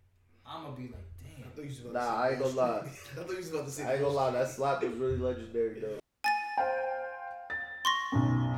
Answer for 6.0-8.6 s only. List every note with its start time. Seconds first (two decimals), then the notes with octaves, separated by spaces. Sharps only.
6.24 G#5 A6 D#7
6.57 C5 F5 G5
7.50 A6
7.85 C6 C#6 A#6
8.12 B1 F#2